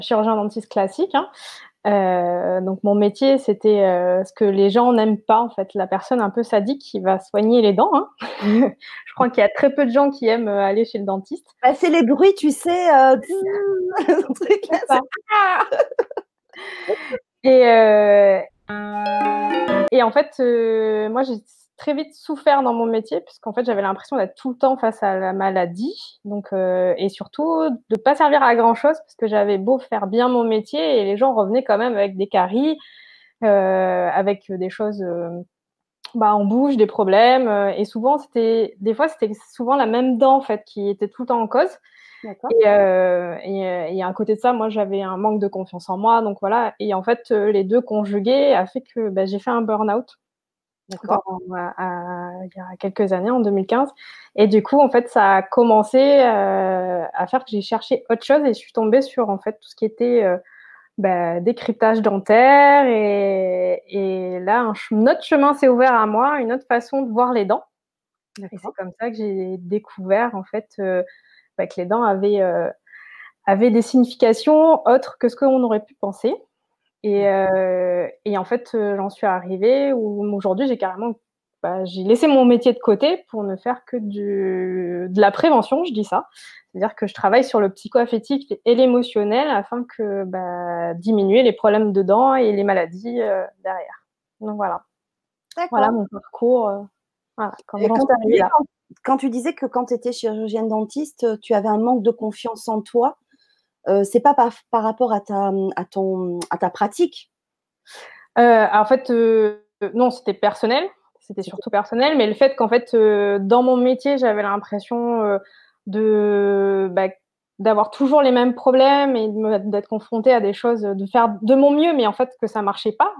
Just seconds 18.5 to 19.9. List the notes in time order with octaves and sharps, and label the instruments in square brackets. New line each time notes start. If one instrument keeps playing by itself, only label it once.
[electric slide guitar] G#3
[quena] G#5
[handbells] D5
D4 G#4
E4 F4 C5
[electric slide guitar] G3 B3 [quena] D5 [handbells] D#5